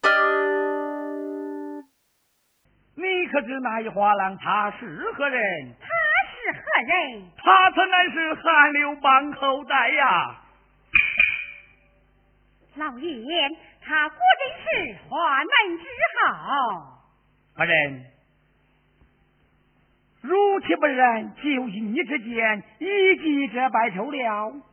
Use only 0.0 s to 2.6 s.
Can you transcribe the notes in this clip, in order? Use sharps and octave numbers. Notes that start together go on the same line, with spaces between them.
D4 G4 D#5 F6